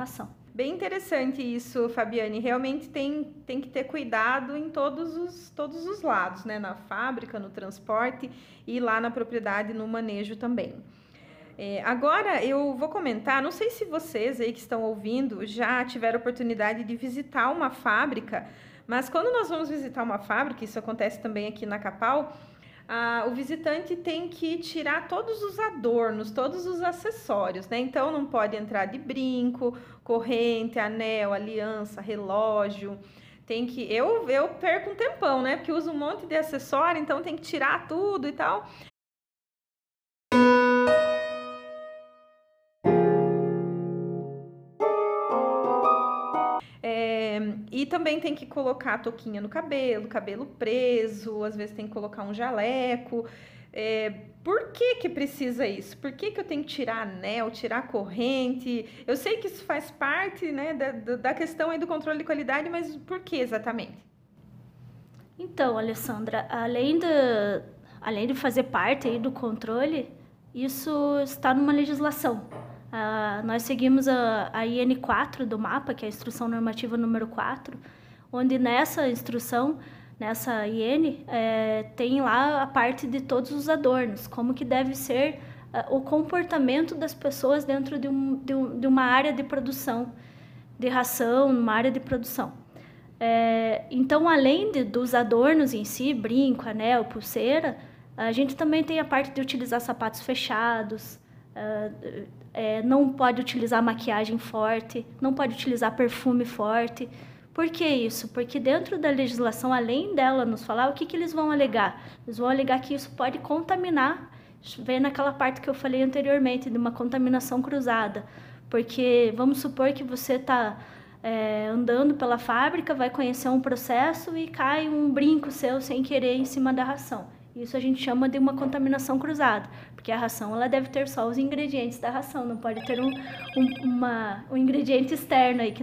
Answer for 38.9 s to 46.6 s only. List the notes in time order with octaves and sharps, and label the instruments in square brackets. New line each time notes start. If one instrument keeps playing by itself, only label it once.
[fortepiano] B3
D#5
[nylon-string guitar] C#3 F3 A#3 F4 G4 G#4
[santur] G#4 A4 D5 D#5
A#3 C4 A#4
B3 G4
D6 D#6
D#4 F#5